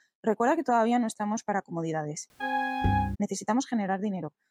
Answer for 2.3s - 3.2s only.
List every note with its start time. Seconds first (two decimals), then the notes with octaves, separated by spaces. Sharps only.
2.41 C4 G#5
2.84 C#2 G2